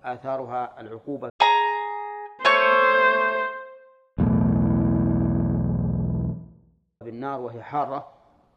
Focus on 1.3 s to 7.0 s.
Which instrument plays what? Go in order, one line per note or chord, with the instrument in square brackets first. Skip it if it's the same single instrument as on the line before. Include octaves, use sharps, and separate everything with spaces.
[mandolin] G#4 A#5
[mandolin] A3 C#5 C#6 [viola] C5
[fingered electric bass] B1 E2 A2